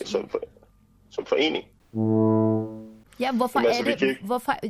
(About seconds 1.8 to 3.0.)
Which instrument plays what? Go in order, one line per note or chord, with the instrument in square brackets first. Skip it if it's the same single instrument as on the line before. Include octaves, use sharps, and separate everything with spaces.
[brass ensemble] A2